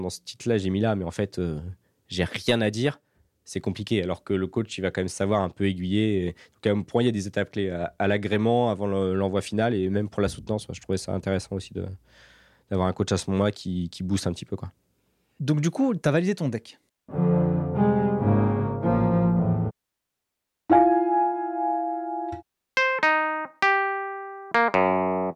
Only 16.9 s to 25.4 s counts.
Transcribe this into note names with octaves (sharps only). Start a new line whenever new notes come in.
F2 D3 F3
C3 G3 G#3
G#1 G#2 C#3 A#3
A1 F3 A#3
E2 A2
E4 F4 F5 G#5
C5
D#4
G4
A#3
F#2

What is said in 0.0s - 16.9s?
dans ce titre-là, j'ai mis là, mais en fait, j'ai rien à dire c'est compliqué. Alors que le coach, il va quand même savoir un peu aiguiller. Donc, pour moi, il y a des étapes clés à, l'agrément, avant l'envoi final et même pour la soutenance. je trouvais ça intéressant aussi d'avoir un coach à ce moment-là qui, qui booste un petit peu. Quoi. Donc, du coup, tu as validé ton deck.